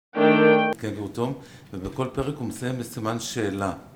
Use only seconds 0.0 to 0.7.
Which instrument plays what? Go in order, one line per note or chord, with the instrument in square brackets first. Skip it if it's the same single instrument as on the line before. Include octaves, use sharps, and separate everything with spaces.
[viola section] D#3 A3 D4 G5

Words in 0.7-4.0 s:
קנגרו תום, ובכל פרק הוא מסיים בסימן שאלה.